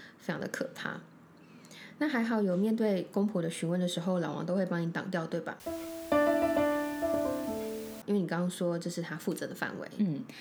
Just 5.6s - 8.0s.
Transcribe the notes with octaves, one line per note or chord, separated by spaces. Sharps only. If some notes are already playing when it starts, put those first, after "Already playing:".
E4 E5
D4 D5
E4 E5
E4 E5
D4 D5
E4 E5
D4 D5
C4 C5
A3 A4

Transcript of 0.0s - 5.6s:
非常的可怕。那还好有面对公婆的询问的时候，老王都会帮你挡掉，对吧？